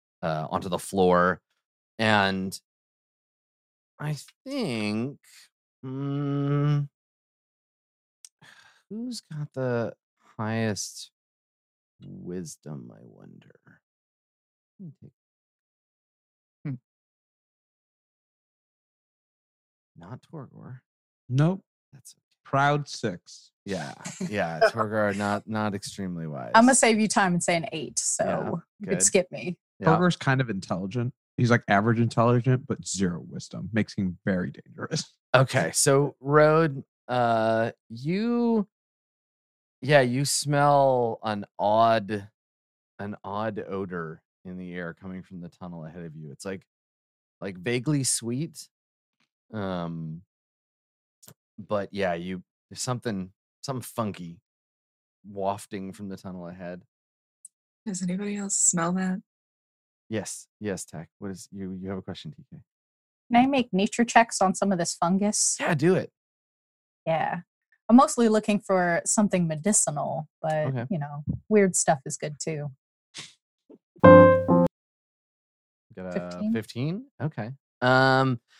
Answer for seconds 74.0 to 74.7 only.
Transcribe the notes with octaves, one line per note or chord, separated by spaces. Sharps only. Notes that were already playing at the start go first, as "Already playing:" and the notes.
G2 F3 C4 C5
F3 C4